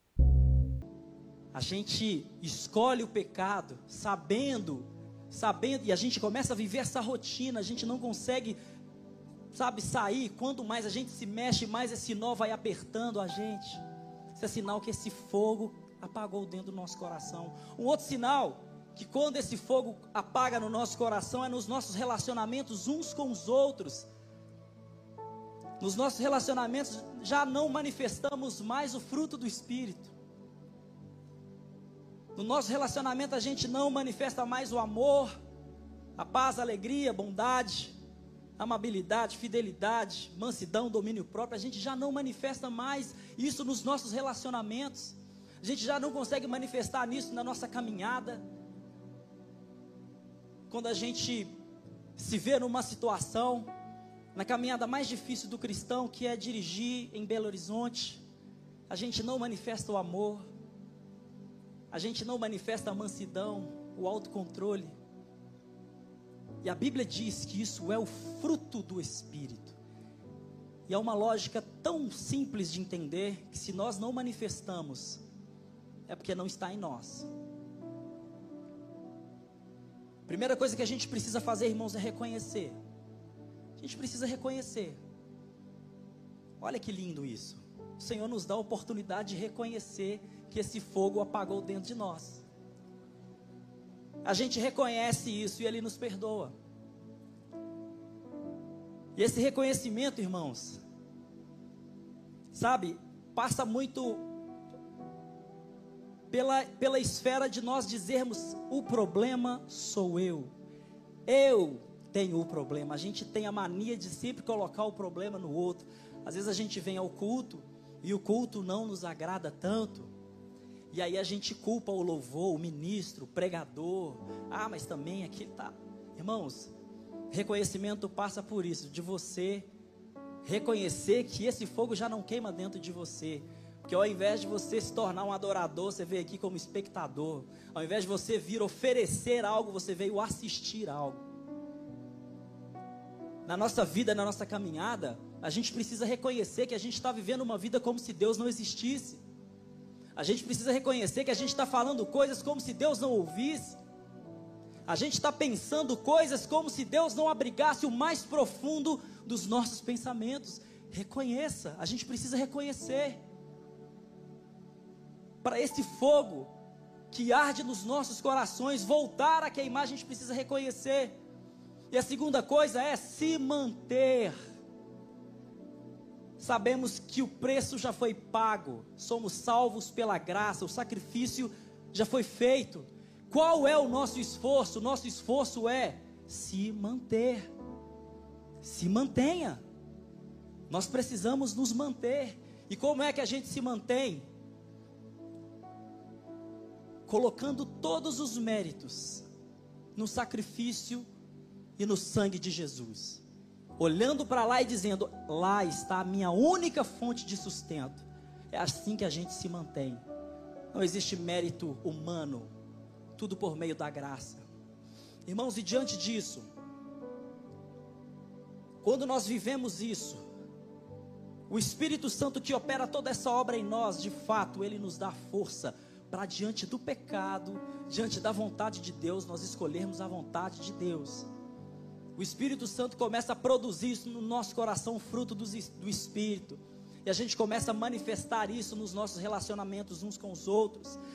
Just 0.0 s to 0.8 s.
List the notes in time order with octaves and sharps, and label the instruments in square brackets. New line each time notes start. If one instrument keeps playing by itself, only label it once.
[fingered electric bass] C2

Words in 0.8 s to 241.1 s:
a gente escolhe o pecado sabendo, sabendo, e a gente começa a viver essa rotina, a gente não consegue, sabe, sair. Quanto mais a gente se mexe, mais esse nó vai apertando a gente. Isso é sinal que esse fogo apagou dentro do nosso coração. Um outro sinal que quando esse fogo apaga no nosso coração é nos nossos relacionamentos uns com os outros. Nos nossos relacionamentos já não manifestamos mais o fruto do Espírito. No nosso relacionamento a gente não manifesta mais o amor, a paz, a alegria, a bondade, amabilidade, fidelidade, mansidão, domínio próprio. A gente já não manifesta mais isso nos nossos relacionamentos. A gente já não consegue manifestar nisso na nossa caminhada. Quando a gente se vê numa situação na caminhada mais difícil do cristão, que é dirigir em Belo Horizonte, a gente não manifesta o amor, a gente não manifesta a mansidão, o autocontrole. E a Bíblia diz que isso é o fruto do Espírito. E é uma lógica tão simples de entender que se nós não manifestamos, é porque não está em nós. Primeira coisa que a gente precisa fazer, irmãos, é reconhecer a gente precisa reconhecer. Olha que lindo isso. O Senhor nos dá a oportunidade de reconhecer que esse fogo apagou dentro de nós. A gente reconhece isso e Ele nos perdoa. E esse reconhecimento, irmãos, sabe, passa muito pela, pela esfera de nós dizermos: o problema sou eu. Eu tem o problema. A gente tem a mania de sempre colocar o problema no outro. Às vezes a gente vem ao culto e o culto não nos agrada tanto. E aí a gente culpa o louvor, o ministro, o pregador. Ah, mas também aquilo tá. Irmãos, reconhecimento passa por isso, de você reconhecer que esse fogo já não queima dentro de você. Porque ao invés de você se tornar um adorador, você veio aqui como espectador. Ao invés de você vir oferecer algo, você veio assistir algo na nossa vida, na nossa caminhada, a gente precisa reconhecer que a gente está vivendo uma vida como se Deus não existisse. A gente precisa reconhecer que a gente está falando coisas como se Deus não ouvisse. A gente está pensando coisas como se Deus não abrigasse o mais profundo dos nossos pensamentos. Reconheça, a gente precisa reconhecer. Para esse fogo que arde nos nossos corações voltar a queimar, a gente precisa reconhecer. E a segunda coisa é se manter. Sabemos que o preço já foi pago, somos salvos pela graça, o sacrifício já foi feito. Qual é o nosso esforço? O nosso esforço é se manter. Se mantenha. Nós precisamos nos manter. E como é que a gente se mantém? Colocando todos os méritos no sacrifício e no sangue de Jesus. Olhando para lá e dizendo: lá está a minha única fonte de sustento. É assim que a gente se mantém. Não existe mérito humano, tudo por meio da graça. Irmãos, e diante disso, quando nós vivemos isso, o Espírito Santo que opera toda essa obra em nós, de fato, ele nos dá força para diante do pecado, diante da vontade de Deus, nós escolhermos a vontade de Deus. O Espírito Santo começa a produzir isso no nosso coração, fruto do, do Espírito. E a gente começa a manifestar isso nos nossos relacionamentos uns com os outros.